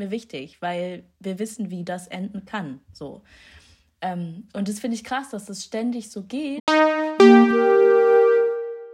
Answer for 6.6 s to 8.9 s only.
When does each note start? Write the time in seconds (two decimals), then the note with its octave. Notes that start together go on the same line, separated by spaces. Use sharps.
6.68 D#4
7.20 A#3 G4
7.52 A#4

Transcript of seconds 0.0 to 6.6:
mir wichtig, weil wir wissen, wie das enden kann. So. Ähm, und das finde ich krass, dass das ständig so geht,